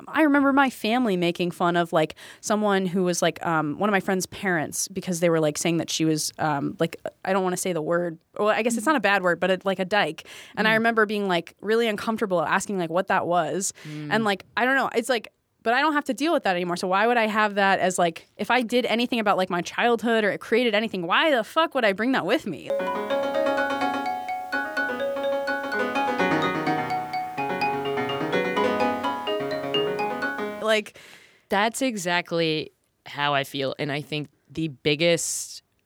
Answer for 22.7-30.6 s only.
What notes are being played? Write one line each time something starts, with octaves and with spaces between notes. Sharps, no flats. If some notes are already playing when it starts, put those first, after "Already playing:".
Already playing: G#3 C#5
F#3
B5
G#3
C#4 C#5
C#4
D#4 C#5
C#4
C#4 F#6
C#4
C#4 F#5
C#4
F#5
F#5
C#4 F#6
D#4
C#4 F#6
B3
C#5
C#4
C#5
C#4
C#4 F#6
C#4
G#3 F#6
B3
C#4 G#5
B3
F#3 G#5
D#3
F#3 D#6
D#3
D#3 F#5
B2
F#5
F#5
C#3 G#5
F#3
C#3 G#5
C#3
C#3 G#4
B2
C#3 G#4
D#3
F#3 B4
F#3
G#3 B5
B3
G#3
B3 G#5
C#4 B5
D#4 G#4
C#3
C#3 D#5
C#3
D#3 G#4
F#3
G#3 G#5
B3
C#4 F#6
G#3